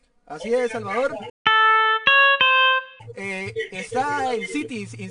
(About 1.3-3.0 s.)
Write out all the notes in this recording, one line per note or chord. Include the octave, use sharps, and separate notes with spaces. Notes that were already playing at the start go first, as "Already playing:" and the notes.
A4
C#5
C5